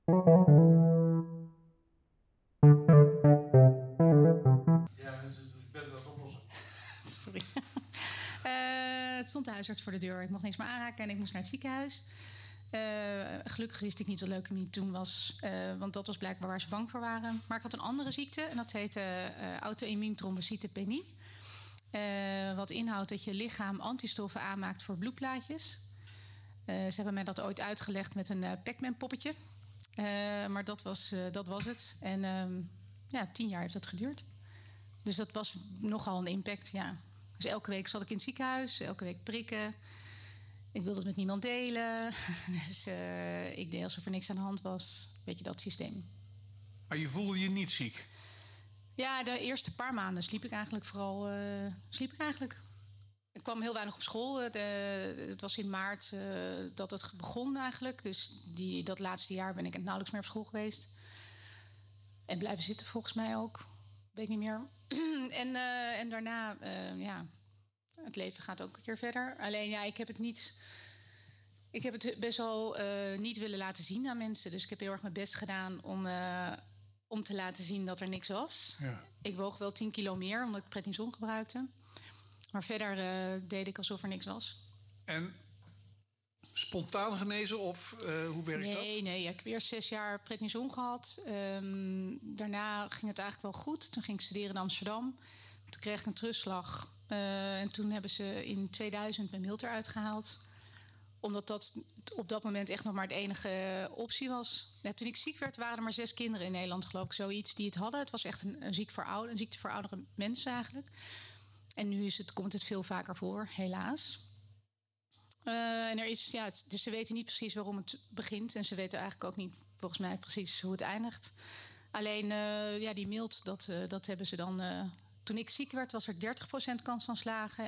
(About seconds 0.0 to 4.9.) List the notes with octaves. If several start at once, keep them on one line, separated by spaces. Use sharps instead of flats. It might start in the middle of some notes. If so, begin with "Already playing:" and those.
E3
F#3
E3
F#3
D3
E3
D3
E3
D3
D3
C3
E3
D3
E3
C3
E3